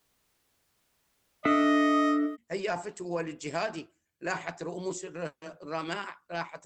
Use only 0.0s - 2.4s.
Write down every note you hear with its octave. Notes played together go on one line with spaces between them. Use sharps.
D4 A4 D#5 E5